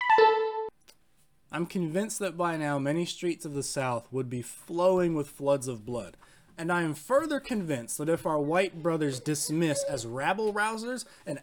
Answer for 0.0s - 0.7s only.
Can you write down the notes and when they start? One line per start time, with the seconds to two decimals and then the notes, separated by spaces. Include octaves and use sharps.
0.01 B5
0.10 A5
0.18 A4